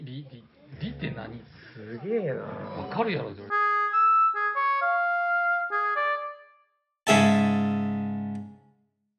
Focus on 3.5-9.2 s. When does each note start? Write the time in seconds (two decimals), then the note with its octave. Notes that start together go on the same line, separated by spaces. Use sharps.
3.51 G#4
3.93 E6
4.35 G#4
4.56 C#5
4.82 F5
5.72 G#4
5.96 D5
7.07 G#2 C#3 E5 A5